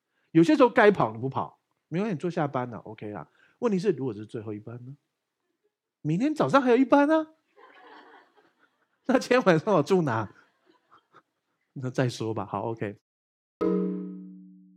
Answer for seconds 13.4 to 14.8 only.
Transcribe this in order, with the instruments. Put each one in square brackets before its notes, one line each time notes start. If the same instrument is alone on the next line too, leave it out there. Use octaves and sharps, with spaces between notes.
[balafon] F#3 D4 [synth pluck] E4 G#4 A#4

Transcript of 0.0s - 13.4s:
有些时候该跑你不跑，没关系，你坐下班了，OK 啦。问题是如果是最后一班呢？明天早上还有一班呢？那今天晚上我住哪？那再说吧。好，OK。